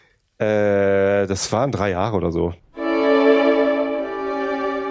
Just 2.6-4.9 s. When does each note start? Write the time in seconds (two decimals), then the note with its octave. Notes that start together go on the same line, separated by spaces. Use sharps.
2.78 C#4 E4 A4 D5
3.96 C#4 G4 D5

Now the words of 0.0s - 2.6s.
Äh, das waren drei Jahre oder so.